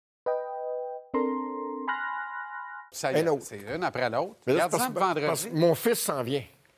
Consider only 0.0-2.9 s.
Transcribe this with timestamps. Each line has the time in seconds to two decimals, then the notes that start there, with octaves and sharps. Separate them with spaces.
0.26 B4 D#5 G5
1.14 C4 D4 A4 A#4 A#5 C6
1.88 G#5 B5 C6 F6 F#6 A#6